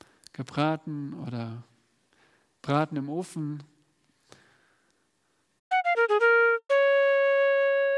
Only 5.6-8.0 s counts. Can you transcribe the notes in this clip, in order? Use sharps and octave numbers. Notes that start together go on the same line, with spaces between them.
F#5
F5
A#4
G#4
A#4
C#5